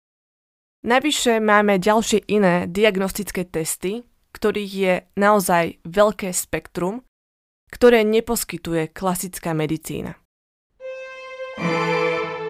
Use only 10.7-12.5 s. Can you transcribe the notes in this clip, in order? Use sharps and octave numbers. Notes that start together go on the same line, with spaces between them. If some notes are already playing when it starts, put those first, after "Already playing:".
C5
E3 A4 C6 D6